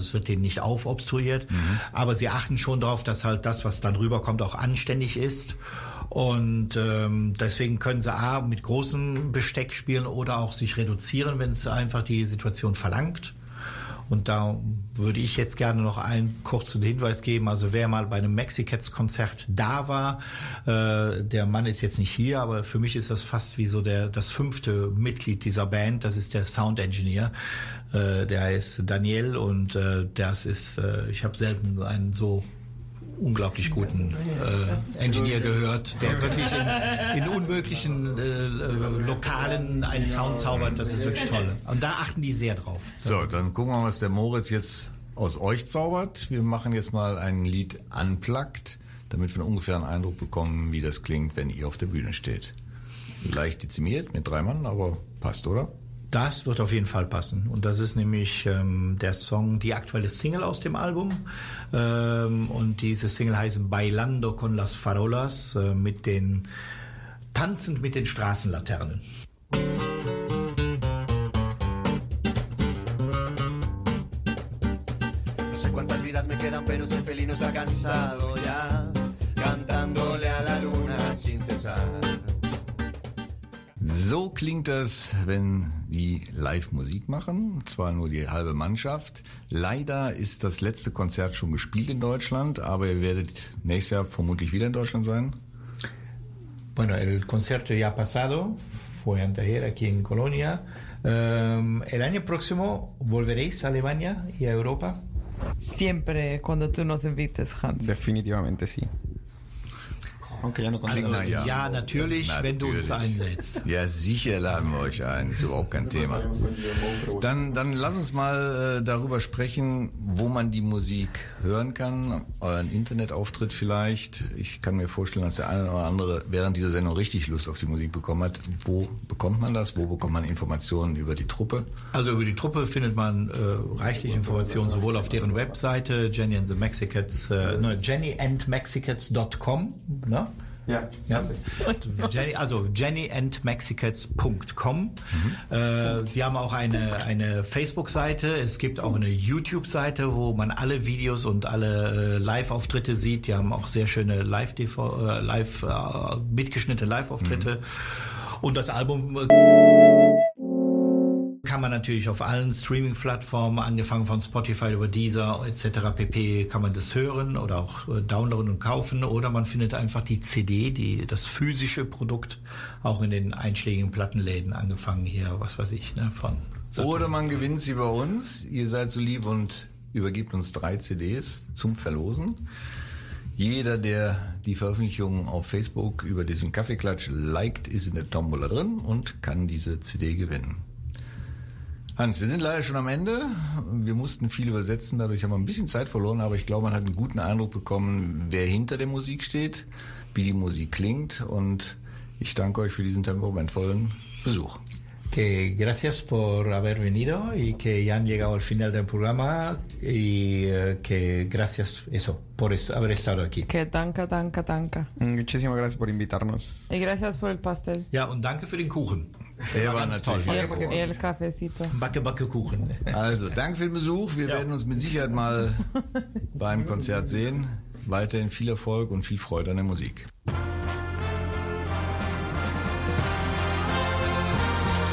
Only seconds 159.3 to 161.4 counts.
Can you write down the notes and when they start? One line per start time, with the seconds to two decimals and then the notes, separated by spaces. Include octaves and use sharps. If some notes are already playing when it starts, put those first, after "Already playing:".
Already playing: C#3 F#3 A3 D4 E5
160.39 F#3 A3 C4